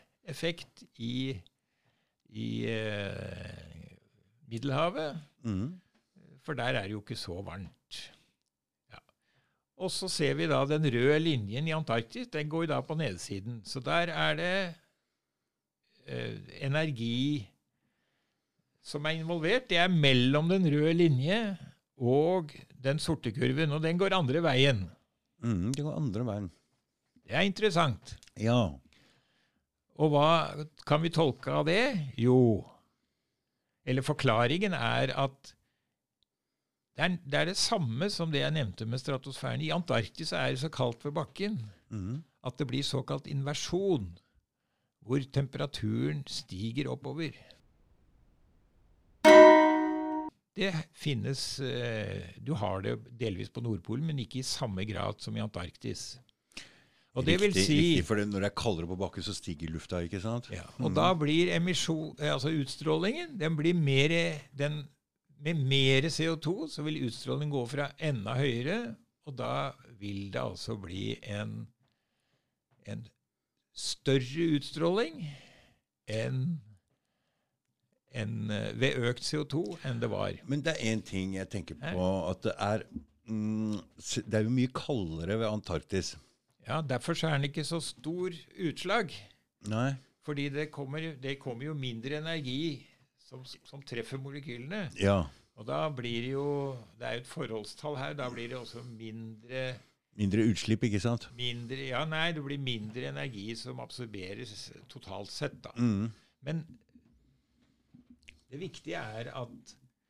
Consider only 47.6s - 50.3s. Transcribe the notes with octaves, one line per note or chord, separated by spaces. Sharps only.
D#4 F#4 B5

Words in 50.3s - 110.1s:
Det finnes eh, Du har det delvis på Nordpolen, men ikke i samme grad som i Antarktis. Og det vil Riktig, si riktig, for når det er kaldere på bakken, så stiger lufta, ikke sant? Ja, og da blir emisjon, eh, altså utstrålingen den blir mer, den, Med mer CO2 så vil utstrålingen gå fra enda høyere, og da vil det altså bli en, en større utstråling enn enn, eh, ved økt CO2 enn det var. Men det er én ting jeg tenker på. At det er mm, Det er jo mye kaldere ved Antarktis. Ja, Derfor er den ikke så stor utslag. Nei. Fordi det kommer, det kommer jo mindre energi som, som treffer molekylene. Ja. Og da blir det jo Det er jo et forholdstall her. Da blir det også mindre Mindre utslipp, ikke sant? mindre, Ja, nei, det blir mindre energi som absorberes totalt sett, da. Mm. Men det viktige er at